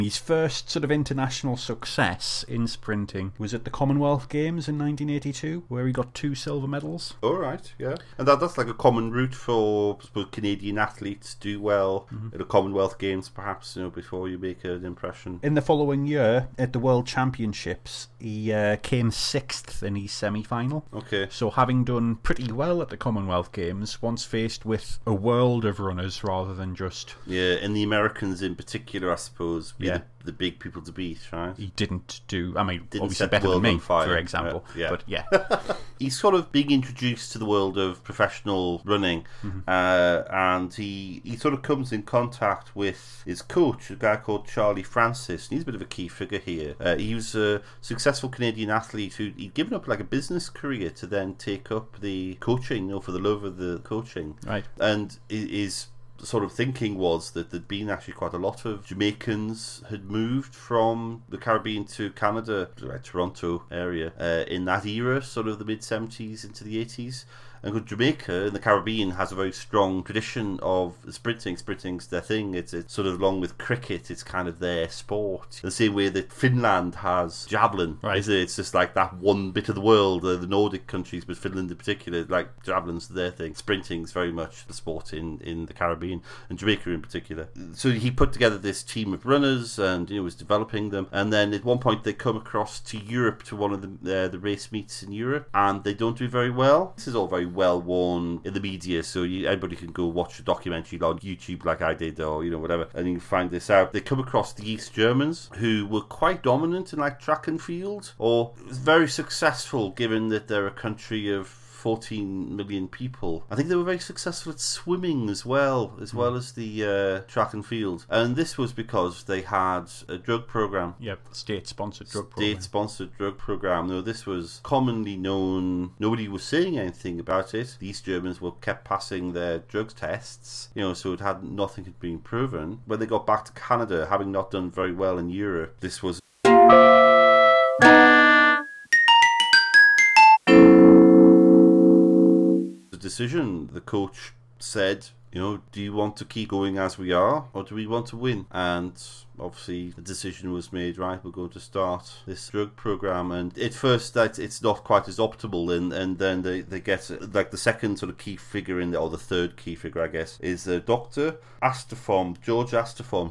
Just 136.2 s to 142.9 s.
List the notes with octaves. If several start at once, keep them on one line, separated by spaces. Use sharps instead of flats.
A#3 F4 G4
C5 E5 D6
B3 D4 D#4 G#6
A#6
A#5
B6
F#7
G6
G#6
C7
A5
F#3 B3 C#4 E4 A4 C5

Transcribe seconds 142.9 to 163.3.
a decision. The coach said, you know, do you want to keep going as we are, or do we want to win? And obviously, the decision was made. Right, we're going to start this drug program, and at first, that it's not quite as optimal, and and then they they get like the second sort of key figure in the, or the third key figure, I guess, is a doctor Astaphan, George Astaphan,